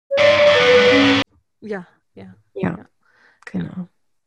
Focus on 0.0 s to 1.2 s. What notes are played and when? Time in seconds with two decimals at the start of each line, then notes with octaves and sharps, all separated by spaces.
0.11 C#5
0.18 G#2 D5
0.36 D5
0.46 F#2
0.55 B4
0.60 F#2
0.73 G#2 B4
0.88 G#2 C#4
1.01 A2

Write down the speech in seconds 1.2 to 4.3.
Ja, ja. Ja, ja. genau.